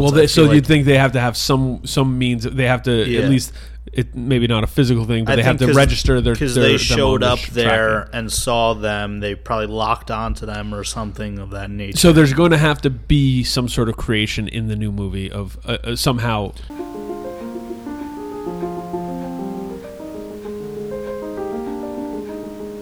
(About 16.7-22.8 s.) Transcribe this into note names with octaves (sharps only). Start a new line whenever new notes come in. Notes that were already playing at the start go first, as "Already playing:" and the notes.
Already playing: D4
F4
G#3
F4
C5
A#3
F4
F4
D4
D4
G#4
G#4
F3
F4
F3
F3
C4
C4
G3
G3
A#4
D5
D#4
G#3
G#3
G#3
D3
G#3
C5
C5
D#4
G4
A#3
D4
D5
D4
G#3
D#4
G#3
G#3